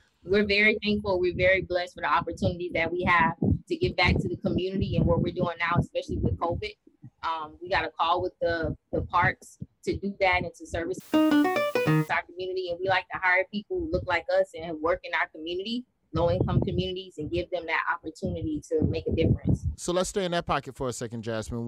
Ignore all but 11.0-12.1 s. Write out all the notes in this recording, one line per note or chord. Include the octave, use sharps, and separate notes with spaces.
D#4
D4
F#4
D5
B4
D#3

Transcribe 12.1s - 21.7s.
our community. And we like to hire people who look like us and work in our community, low income communities, and give them that opportunity to make a difference. So let's stay in that pocket for a second, Jasmine.